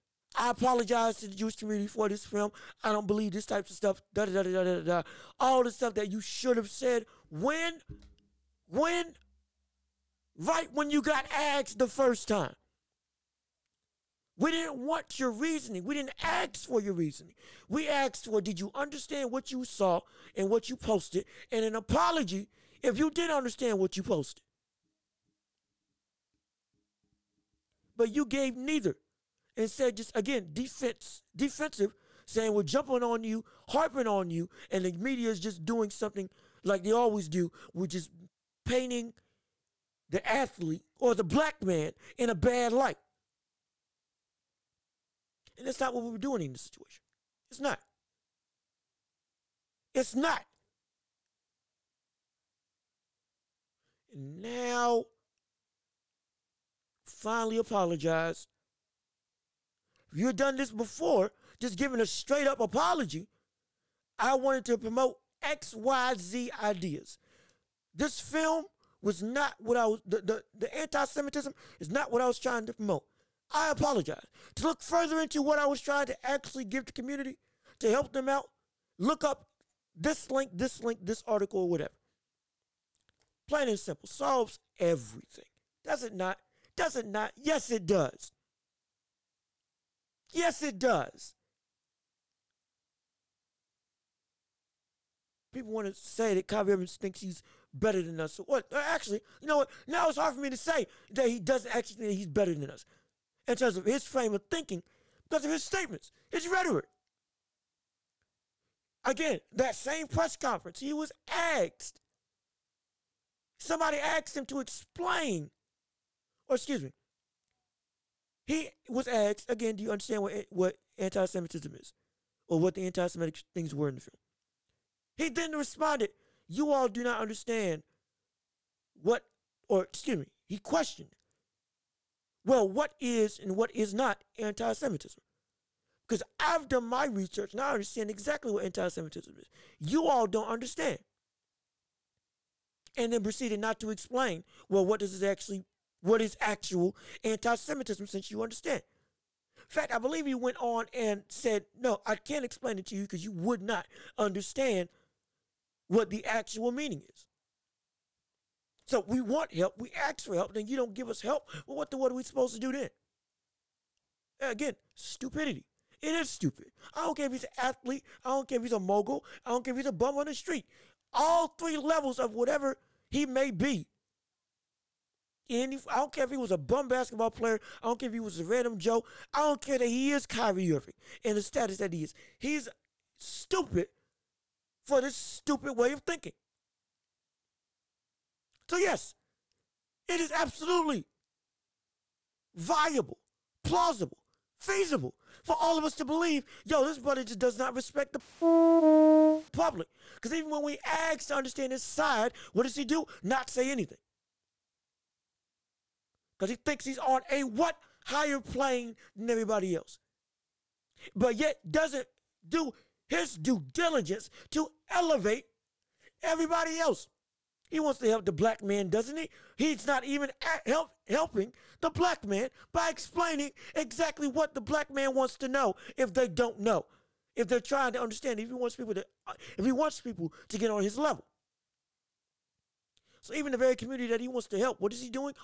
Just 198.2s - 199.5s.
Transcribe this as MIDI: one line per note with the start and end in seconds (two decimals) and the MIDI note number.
198.42 198.80 64
198.82 199.35 63